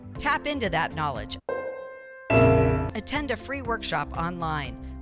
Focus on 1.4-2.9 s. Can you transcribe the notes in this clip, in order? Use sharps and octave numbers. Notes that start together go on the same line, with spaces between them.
C5
A#1 F2 C#3 A#3 E5 E7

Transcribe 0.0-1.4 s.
Tap into that knowledge.